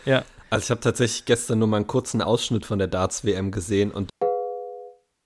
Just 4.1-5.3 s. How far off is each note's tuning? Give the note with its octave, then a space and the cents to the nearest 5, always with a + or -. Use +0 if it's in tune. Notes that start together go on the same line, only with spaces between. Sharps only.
G#4 -5 B4 +10 F5 +35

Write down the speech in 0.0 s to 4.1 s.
Ja. Also ich habe tatsächlich gestern nur mal einen kurzen Ausschnitt von der Darts-WM gesehen und